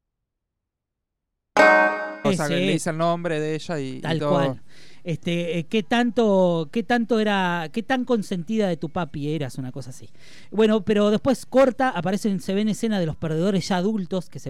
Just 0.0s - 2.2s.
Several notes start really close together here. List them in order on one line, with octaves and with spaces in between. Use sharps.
G#3 D#4 F#3